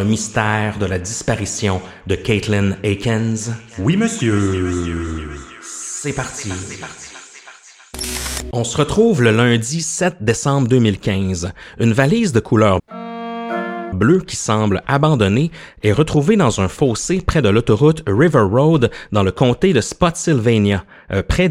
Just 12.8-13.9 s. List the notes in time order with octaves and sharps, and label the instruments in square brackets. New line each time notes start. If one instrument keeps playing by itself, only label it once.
[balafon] F#3 [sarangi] A#3
[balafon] F#3 G3 D5 [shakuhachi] F4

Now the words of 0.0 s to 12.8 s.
le mystère de la disparition de Caitlin Akins? Oui, monsieur. C'est parti. On se retrouve le lundi 7 décembre 2015. Une valise de couleur